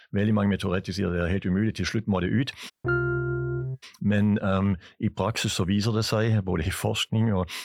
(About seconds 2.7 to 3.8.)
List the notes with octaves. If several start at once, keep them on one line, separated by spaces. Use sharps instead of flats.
C#2 C3 F4 F6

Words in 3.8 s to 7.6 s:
Men um, i praksis så viser det seg, både i forskning, og